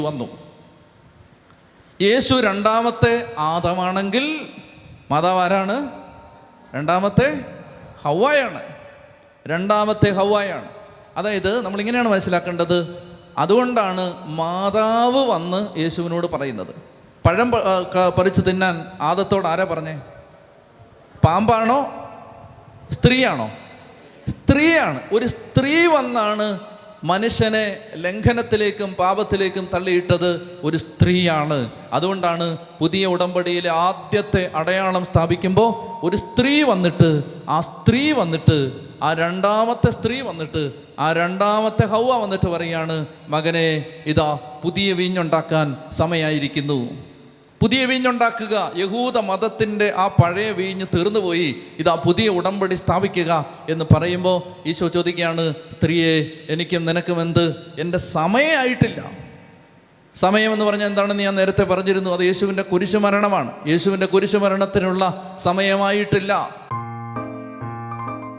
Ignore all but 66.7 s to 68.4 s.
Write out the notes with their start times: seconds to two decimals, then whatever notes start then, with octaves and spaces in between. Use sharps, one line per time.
66.71 A#2 C6
67.16 A3 C4 D#4 D6
67.61 A#2
67.91 D6
67.99 C6
68.07 A3 C4 D#4 D6
68.22 C6